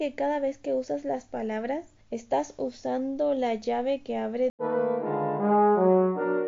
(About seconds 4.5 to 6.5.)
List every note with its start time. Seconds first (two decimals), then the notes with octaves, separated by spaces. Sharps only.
4.60 D#3 A3 A#3 A4 B4
5.02 D3 D#3 G#3 F4 A4 B4
5.40 G#3
5.77 F#3
6.16 B1 F#3 D4 F#4 A#4